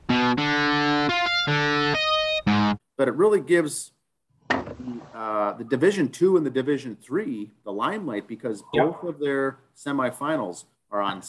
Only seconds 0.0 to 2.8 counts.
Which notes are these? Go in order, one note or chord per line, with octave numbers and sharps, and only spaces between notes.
B2
D3
F4
F5
D3
D#5
G#2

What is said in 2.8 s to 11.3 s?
but it really gives the, uh, the Division Two and the Division Three the limelight because both of their semifinals are on.